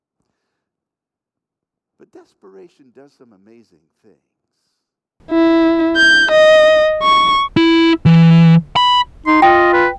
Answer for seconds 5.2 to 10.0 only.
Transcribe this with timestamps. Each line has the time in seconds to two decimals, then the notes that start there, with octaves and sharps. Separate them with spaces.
5.31 E4
5.96 G6
6.31 D#5
7.03 C#6
7.57 E4
8.06 E3
8.76 B5
9.27 D#4 C6
9.42 F4 D#5 G5
9.73 B4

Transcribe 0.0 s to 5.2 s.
But desperation does some amazing things.